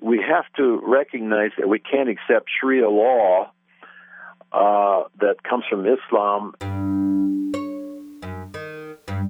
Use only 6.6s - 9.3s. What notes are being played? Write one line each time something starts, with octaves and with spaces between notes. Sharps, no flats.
G2
C#5
F#2
D#3
G2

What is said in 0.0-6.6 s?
we have to recognize that we can't accept Sharia law uh, that comes from Islam